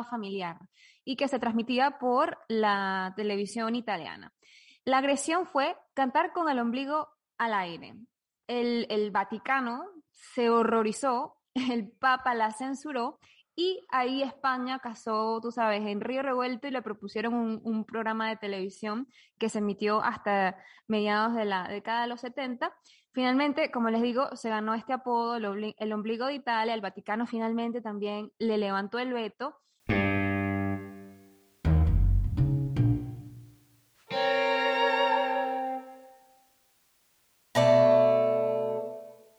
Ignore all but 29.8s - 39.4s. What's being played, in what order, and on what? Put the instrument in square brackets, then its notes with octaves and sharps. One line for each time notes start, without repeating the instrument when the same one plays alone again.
[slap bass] G2
[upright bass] D#2
F#1
D#1
C#3 D#4
A#1
[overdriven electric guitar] C4 [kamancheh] A#4 A#5 [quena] C#5
[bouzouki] B2 A3 D5